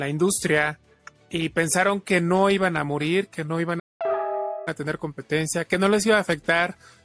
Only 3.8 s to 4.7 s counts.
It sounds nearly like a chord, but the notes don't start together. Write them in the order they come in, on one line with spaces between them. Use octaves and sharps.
E5 G4 D#5 G#5